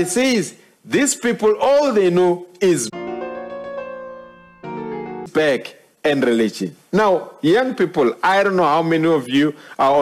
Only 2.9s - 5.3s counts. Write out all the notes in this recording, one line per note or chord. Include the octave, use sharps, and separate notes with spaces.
F3 A#3 D4 F4
F#4
C5
C#5
C#5
C#5
C5
D#3 F#3 A#3 A#4
A4
G#4
F#4